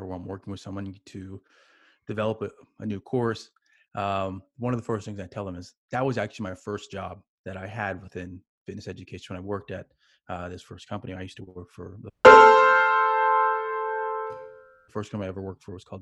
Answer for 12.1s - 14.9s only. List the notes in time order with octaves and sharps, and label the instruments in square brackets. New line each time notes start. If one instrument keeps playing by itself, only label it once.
[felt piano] A4 C5 F6